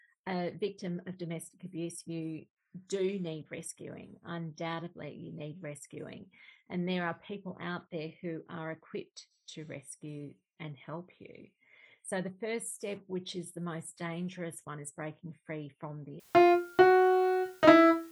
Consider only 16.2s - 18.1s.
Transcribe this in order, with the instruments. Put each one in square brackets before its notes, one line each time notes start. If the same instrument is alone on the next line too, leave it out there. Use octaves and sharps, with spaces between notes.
[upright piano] F4
F#4
D#4
E4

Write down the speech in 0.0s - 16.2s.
a victim of domestic abuse, you do need rescuing. Undoubtedly, you need rescuing. And there are people out there who are equipped to rescue and help you. So, the first step, which is the most dangerous one, is breaking free from the